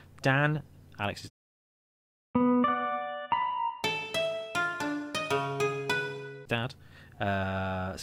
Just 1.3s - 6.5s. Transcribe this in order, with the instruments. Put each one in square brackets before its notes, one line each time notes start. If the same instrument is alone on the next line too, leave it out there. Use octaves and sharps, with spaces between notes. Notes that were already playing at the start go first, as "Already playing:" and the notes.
[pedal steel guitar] B3
D5 F#5
A#5 B5
[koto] A4
E5
F4
D4
D#5
C#3
G#4
B4